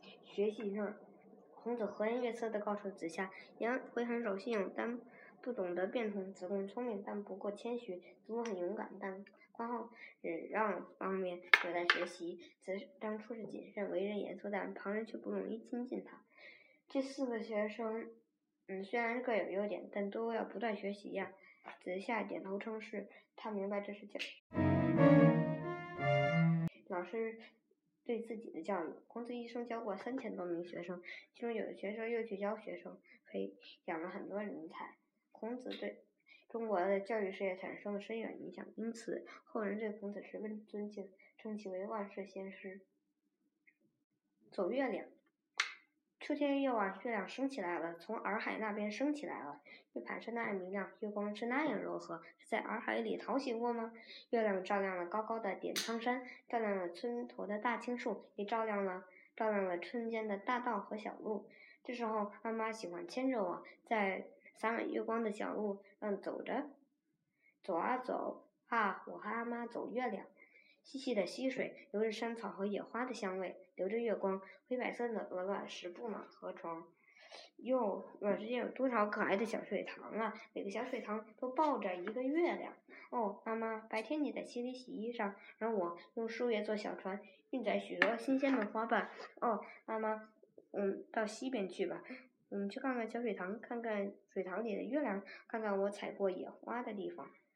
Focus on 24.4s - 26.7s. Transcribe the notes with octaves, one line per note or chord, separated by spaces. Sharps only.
F#2 C#3 B3 D#4 E4
D#3 E3 A#3 C#4 D4 C#5
D#4
F4
C#3 D5 F5
E3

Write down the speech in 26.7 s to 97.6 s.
老师对自己的教育。孔子一生教过三千多名学生，其中有的学生又去教学生，培养了很多人才。孔子对中国的教育事业产生了深远影响，因此后人对孔子十分尊敬，称其为万世先师。走月亮。秋天夜晚，月亮升起来了，从洱海那边升起来了。月盘是那样明亮，月光是那样柔和，是在洱海里淘洗过吗？月亮照亮了高高的点苍山，照亮了村头的大青树，也照亮了照亮了村间的大道和小路。这时候，妈妈喜欢牵着我，在洒满月光的小路上走着，走啊走啊，我和阿妈走月亮。细细的溪水，流着山草和野花的香味，流着月光。灰白色的鹅卵石布满河床，哟，我之间有多少可爱的小水塘啊！每个小水塘都抱着一个月亮。哦，妈妈，白天你在溪里洗衣裳，而我用树叶做小船，运载许多新鲜的花瓣。哦，妈妈，嗯，到西边去吧，我们去看看小水塘，看看水塘里的月亮，看看我采过野花的地方。